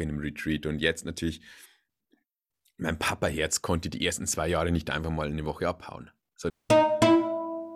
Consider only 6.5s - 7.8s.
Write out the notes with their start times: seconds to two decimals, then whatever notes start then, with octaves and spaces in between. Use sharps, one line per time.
6.70 D#4
7.02 E4